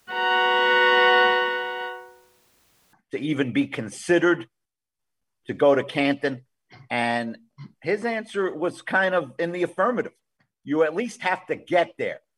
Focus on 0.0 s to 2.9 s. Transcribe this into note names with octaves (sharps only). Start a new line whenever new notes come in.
F#4 B4 F#5 A#5 C#6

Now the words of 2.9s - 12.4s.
to even be considered to go to Canton? And his answer was kind of in the affirmative. You at least have to get there.